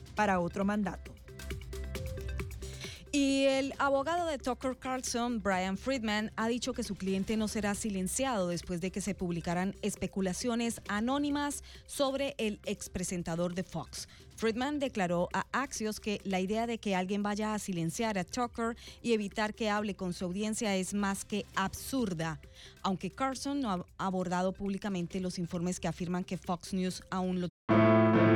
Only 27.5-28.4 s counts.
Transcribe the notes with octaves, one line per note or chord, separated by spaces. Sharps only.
A2 F3 A3
A2 F3 A3